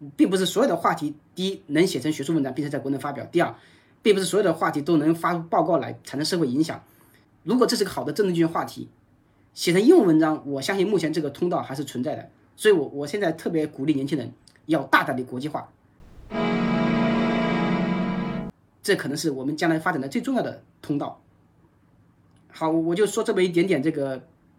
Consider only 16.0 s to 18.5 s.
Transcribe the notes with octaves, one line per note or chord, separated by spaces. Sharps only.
D3 F3 F#3 G#3 A#3 E4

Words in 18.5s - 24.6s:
这可能是我们将来发展的最重要的通道。好，我就说这么一点点这个